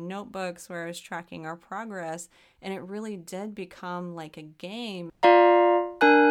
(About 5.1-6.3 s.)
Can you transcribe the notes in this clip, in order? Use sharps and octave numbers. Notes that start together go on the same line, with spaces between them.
F4 D5 F5 A#5
D4 A#4 G#5 F#6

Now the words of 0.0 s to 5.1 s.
notebooks where i was tracking our progress and it really did become like a game